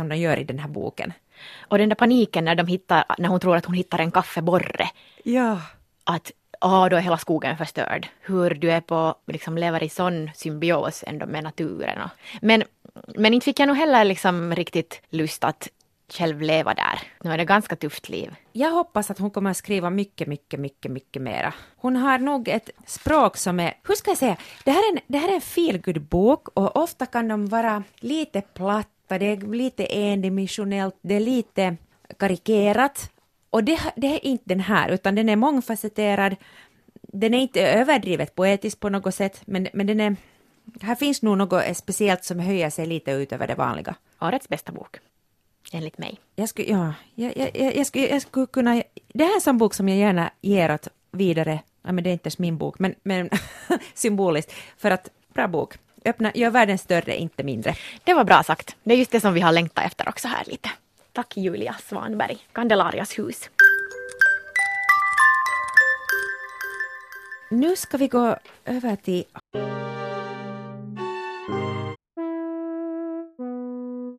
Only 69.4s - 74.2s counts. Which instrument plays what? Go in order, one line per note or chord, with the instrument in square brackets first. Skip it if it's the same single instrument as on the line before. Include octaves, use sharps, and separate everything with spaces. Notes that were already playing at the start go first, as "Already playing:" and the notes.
[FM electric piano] C3 G#3 [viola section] G4 A#4 D5
[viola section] F#4 A5
[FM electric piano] G#2 C3 G4 [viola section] D#3 C6
[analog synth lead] E4
B3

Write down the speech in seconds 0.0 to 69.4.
som de gör i den här boken. Och den där paniken när de hittar, när hon tror att hon hittar en kaffeborre. Ja. Att åh, då är hela skogen förstörd. Hur du är på, liksom lever i sån symbios ändå med naturen. Men, men inte fick jag nog heller liksom riktigt lust att själv leva där. Nu är det ganska tufft liv. Jag hoppas att hon kommer att skriva mycket, mycket, mycket, mycket mera. Hon har nog ett språk som är, hur ska jag säga, det här är en, det här är en feelgood bok och ofta kan de vara lite platta, det är lite endimensionellt, det är lite karikerat. Och det, det är inte den här, utan den är mångfacetterad. Den är inte överdrivet poetisk på något sätt, men, men den är här finns nog något speciellt som höjer sig lite utöver det vanliga. Årets bästa bok enligt mig. Jag skulle, ja, jag, jag, jag, skulle, jag skulle kunna... Det här är en bok som jag gärna ger åt vidare, ja, men det är inte ens min bok, men, men symboliskt, för att bra bok. Öppna, gör världen större, inte mindre. Det var bra sagt. Det är just det som vi har längtat efter också här lite. Tack Julia Svanberg, Candelarias hus. Nu ska vi gå över till